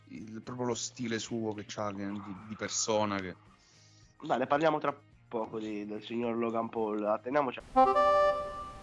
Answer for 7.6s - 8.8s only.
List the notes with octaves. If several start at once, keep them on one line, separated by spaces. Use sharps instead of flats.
C4
G4
D5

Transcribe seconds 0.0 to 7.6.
il- proprio lo stile suo che ha di, di persona che... dai, ne parliamo tra poco di- del signor Logan Paul. Atteniamoci